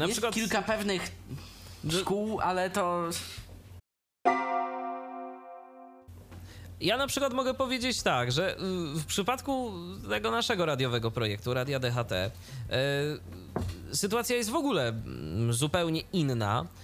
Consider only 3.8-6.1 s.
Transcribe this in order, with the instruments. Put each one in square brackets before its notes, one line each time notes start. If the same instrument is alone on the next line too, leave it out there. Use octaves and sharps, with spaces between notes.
[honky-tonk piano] C4 F#4 F5 A#5 D6 B6